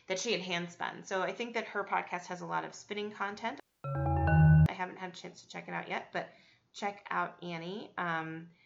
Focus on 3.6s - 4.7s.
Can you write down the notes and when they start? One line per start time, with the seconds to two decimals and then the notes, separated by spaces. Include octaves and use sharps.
3.84 C#3
3.95 E2
4.06 E2
4.17 F#2
4.27 D#3